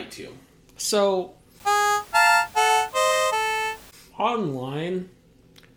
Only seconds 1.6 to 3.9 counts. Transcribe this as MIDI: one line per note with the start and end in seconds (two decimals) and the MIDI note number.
1.66 1.96 68
2.14 2.40 77
2.14 2.40 81
2.14 2.40 82
2.57 2.82 69
2.57 2.82 78
2.95 3.29 72
2.95 3.29 75
3.32 3.70 69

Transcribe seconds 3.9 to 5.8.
online,